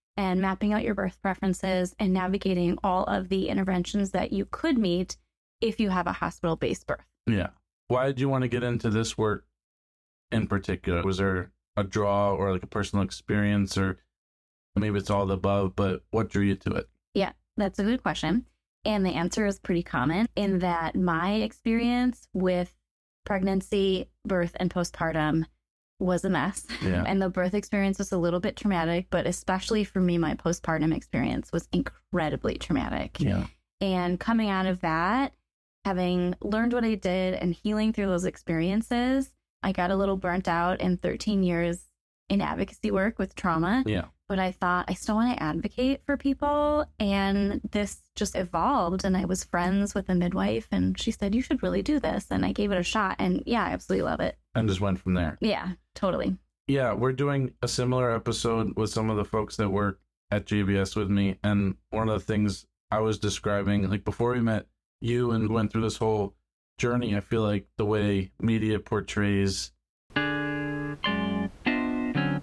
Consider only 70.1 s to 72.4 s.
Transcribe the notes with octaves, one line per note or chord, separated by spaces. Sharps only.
D3 D4 G#4
F#2 G#3 D5 C6
B3 D4 F4 C5 D#5 E5
D3 F#3 C4 C#4